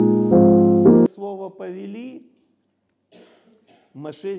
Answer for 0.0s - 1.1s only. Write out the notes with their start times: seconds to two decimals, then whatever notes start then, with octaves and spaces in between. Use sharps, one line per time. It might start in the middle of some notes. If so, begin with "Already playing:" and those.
Already playing: A#2 G#3 D#4
0.31 G#2 F3 C4 F4
0.85 F3 A#3 D#4 G4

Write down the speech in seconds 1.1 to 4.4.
слово «повели», Маше